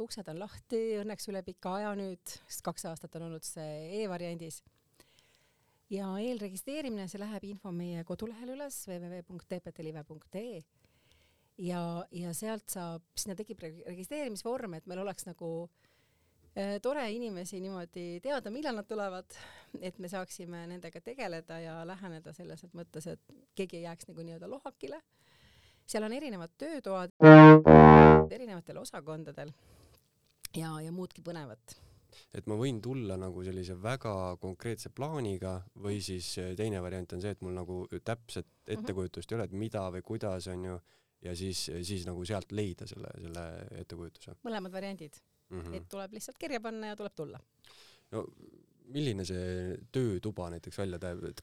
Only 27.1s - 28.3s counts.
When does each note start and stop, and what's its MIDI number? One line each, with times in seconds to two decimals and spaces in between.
27.22 27.51 51
27.65 28.18 39